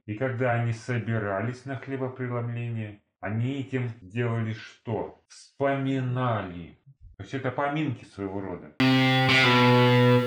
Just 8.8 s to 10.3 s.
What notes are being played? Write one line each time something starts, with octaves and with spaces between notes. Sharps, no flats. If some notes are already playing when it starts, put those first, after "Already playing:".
Already playing: C3
C3
B2